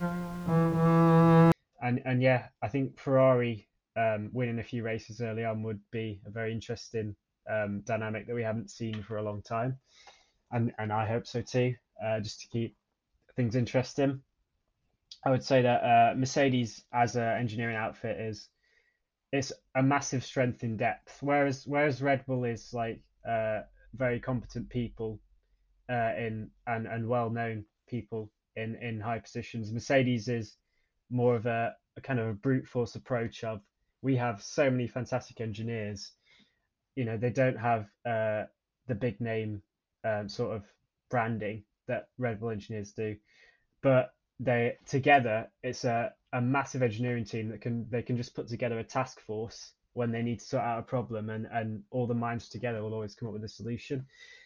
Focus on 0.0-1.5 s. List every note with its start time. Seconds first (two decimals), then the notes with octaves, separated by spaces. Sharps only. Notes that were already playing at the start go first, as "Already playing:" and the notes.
Already playing: F3
0.47 E3
0.75 E3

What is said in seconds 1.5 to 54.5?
And and yeah, I think Ferrari um, winning a few races early on would be a very interesting um, dynamic that we haven't seen for a long time, and and I hope so too, uh, just to keep things interesting. I would say that uh, Mercedes as an engineering outfit is it's a massive strength in depth, whereas whereas Red Bull is like uh, very competent people uh, in and and well known people in in high positions. Mercedes is more of a, a kind of a brute force approach of we have so many fantastic engineers. You know, they don't have uh, the big name um, sort of branding that Red Bull engineers do, but they together it's a, a massive engineering team that can they can just put together a task force when they need to sort out a problem and and all the minds together will always come up with a solution